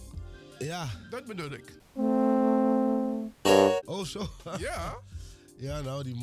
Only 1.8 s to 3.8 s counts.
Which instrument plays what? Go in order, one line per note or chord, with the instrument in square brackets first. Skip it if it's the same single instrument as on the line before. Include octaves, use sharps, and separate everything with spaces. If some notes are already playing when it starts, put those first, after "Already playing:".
[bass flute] A3 [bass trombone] C4
[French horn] G2 [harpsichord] F#4 A#4 C#5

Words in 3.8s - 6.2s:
Oh, zo. Ja. Ja, nou, die mop.